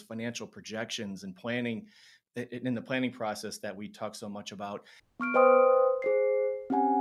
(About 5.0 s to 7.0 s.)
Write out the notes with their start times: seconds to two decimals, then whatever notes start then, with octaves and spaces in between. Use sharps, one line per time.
5.20 B3 C#6 F6 D7
5.34 B4 C5 D#5 G5 C6 D#6
6.02 G#4 C5 C7
6.70 C4 C#4 G4 F#5 G#5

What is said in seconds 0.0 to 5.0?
financial projections and planning in the planning process that we talk so much about.